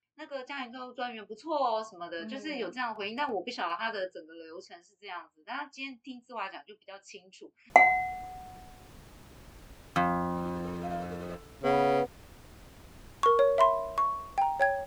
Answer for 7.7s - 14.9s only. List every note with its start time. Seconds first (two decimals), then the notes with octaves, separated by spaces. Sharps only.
7.76 F#5
9.96 F2
11.64 C#3 B3
13.23 A#4 C#6
13.39 C#5
13.58 E5 B5 C6
13.98 C#6
14.38 G5 A#5
14.60 C#5 G5 G#6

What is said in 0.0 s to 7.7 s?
那个家庭照顾专员不错哦，什么的，嗯、就是有这样的回应，但我不晓得他的整个流程是这样子。但他今天听志华讲就比较清楚，